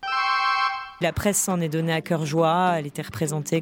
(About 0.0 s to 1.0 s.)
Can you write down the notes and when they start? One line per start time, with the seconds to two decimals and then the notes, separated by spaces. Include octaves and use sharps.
0.03 G5
0.08 E6
0.12 C6
0.17 C#6